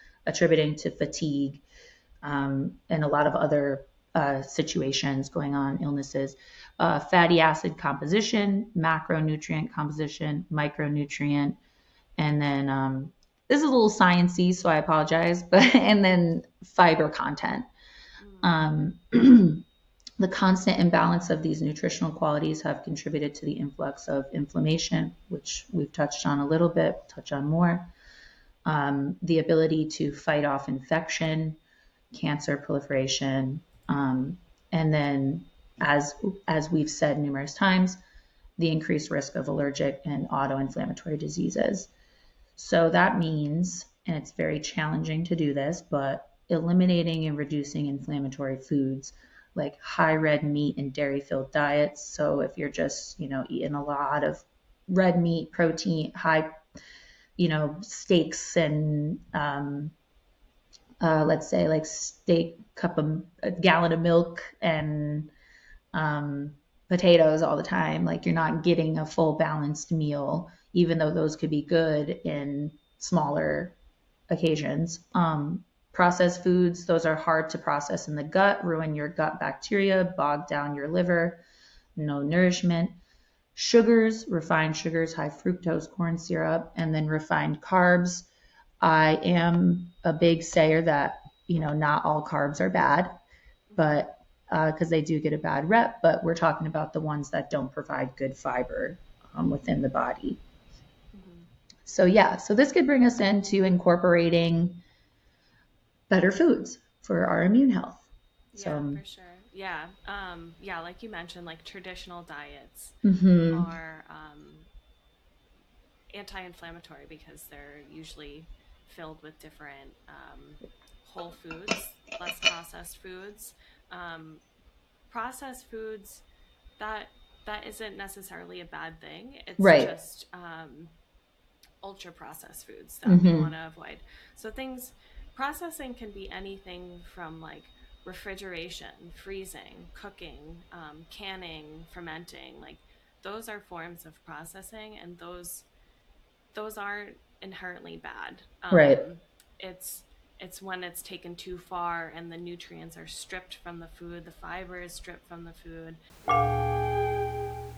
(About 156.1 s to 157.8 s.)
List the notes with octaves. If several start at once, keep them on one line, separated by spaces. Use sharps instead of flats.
D2 A#2 G#4 F5 G5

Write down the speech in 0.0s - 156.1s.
attributing to fatigue um, and a lot of other uh, situations going on, illnesses. Uh, fatty acid composition, macronutrient composition, micronutrient, and then um, this is a little sciencey, so I apologize. But and then fiber content. Mm. Um, The constant imbalance of these nutritional qualities have contributed to the influx of inflammation, which we've touched on a little bit, touch on more. Um, the ability to fight off infection, cancer proliferation, um, and then, as as we've said numerous times, the increased risk of allergic and autoinflammatory diseases. So that means, and it's very challenging to do this, but eliminating and reducing inflammatory foods like high red meat and dairy filled diets. So if you're just, you know, eating a lot of red meat, protein, high, you know, steaks and, um, uh, let's say like steak, cup of a gallon of milk and, um, potatoes all the time. Like you're not getting a full balanced meal, even though those could be good in smaller occasions. Um, Processed foods, those are hard to process in the gut, ruin your gut bacteria, bog down your liver, no nourishment. Sugars, refined sugars, high fructose corn syrup, and then refined carbs. I am a big sayer that, you know, not all carbs are bad, but because uh, they do get a bad rep, but we're talking about the ones that don't provide good fiber um, within the body. Mm-hmm. So, yeah, so this could bring us into incorporating better foods for our immune health. Yeah, so, for sure. Yeah, um, yeah, like you mentioned, like traditional diets mm-hmm. are um, anti-inflammatory because they're usually filled with different um, whole foods, less processed foods. Um, processed foods that that isn't necessarily a bad thing. It's right. just um, ultra processed foods that mm-hmm. we want to avoid. So things processing can be anything from like refrigeration, freezing, cooking, um, canning, fermenting, like those are forms of processing, and those those aren't inherently bad. Um, right. It's it's when it's taken too far and the nutrients are stripped from the food, the fiber is stripped from the food.